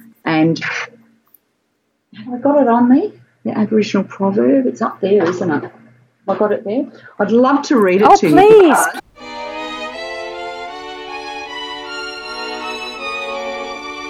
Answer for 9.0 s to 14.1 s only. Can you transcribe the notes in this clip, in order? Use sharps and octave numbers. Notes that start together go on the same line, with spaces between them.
B3 D#4 G#4 D5
D#5
C4 F4 A4 E5
F5
D4 F#4 A4 F#5
G#5
D4 F#4 A4 B5
F6
B3 D#4 F#4 A4 F6
E6
A#3 C#4 F#4 A4 D#6
D6
D4 F#4 A4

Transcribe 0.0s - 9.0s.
And have I got it on me? The Aboriginal proverb. It's up there, isn't it? I got it there. I'd love to read it oh, to please, you.